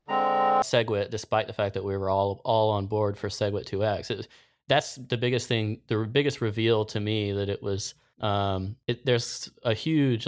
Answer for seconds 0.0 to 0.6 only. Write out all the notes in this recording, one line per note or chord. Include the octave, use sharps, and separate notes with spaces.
D3 G#3 C4 A#5